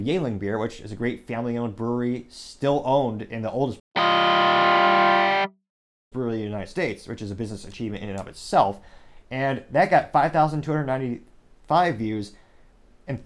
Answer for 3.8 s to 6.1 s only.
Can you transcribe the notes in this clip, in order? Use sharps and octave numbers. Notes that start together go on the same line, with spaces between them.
G3 F4 D#5